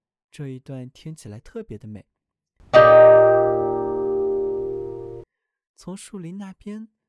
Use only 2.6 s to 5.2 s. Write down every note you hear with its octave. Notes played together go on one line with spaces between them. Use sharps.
A#2 D#4 G4 G5